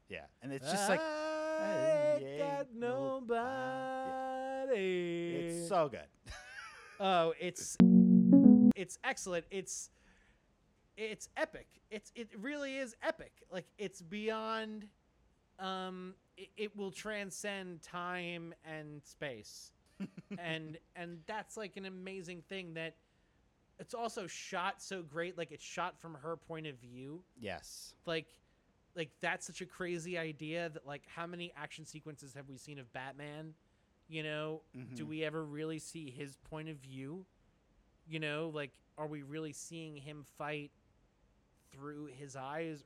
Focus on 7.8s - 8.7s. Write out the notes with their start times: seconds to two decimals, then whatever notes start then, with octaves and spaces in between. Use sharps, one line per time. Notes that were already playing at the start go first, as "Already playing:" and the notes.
Already playing: F#3 A#3
8.33 C#4
8.43 G#3 B3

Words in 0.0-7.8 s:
Yeah, and it's just like I Hey, got nobody it's so good. Oh, it's